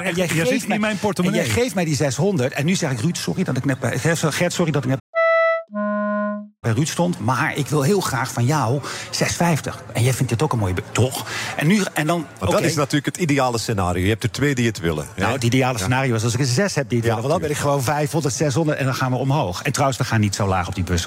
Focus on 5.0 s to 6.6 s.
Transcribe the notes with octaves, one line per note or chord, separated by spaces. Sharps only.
E5
G#3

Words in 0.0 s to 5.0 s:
En jij jij geeft zit mij in mijn portemonnee. En jij geeft mij die 600. En nu zeg ik, Ruud, sorry dat ik net bij, Gert, sorry dat ik net